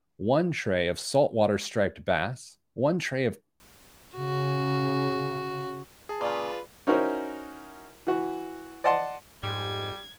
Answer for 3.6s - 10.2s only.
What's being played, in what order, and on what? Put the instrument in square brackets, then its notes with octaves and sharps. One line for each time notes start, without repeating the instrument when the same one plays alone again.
[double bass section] C#3 [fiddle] F#4
[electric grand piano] G#4 A5
[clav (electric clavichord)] A#2 C#3 [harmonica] F4 B4 [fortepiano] D5
[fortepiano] C#4 D#4 E4 F#4 A#4 C5
E3 F#4
D5 D#5 F#5 A5 C6
[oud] F2 G4 [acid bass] G#2 [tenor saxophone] G3 [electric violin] G#6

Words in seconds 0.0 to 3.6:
one tray of saltwater striped bass, one tray of